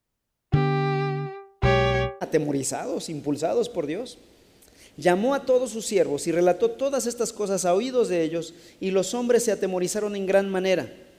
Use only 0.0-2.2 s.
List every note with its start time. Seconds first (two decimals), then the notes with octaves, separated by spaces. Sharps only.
0.53 D3 B3 G4
1.63 B1 B2 G#3 G4 C#5